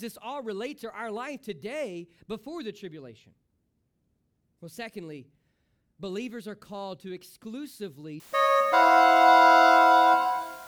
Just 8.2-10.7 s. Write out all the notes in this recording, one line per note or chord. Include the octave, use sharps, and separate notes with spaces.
C#5 D#5
E4 C5 F5 F#5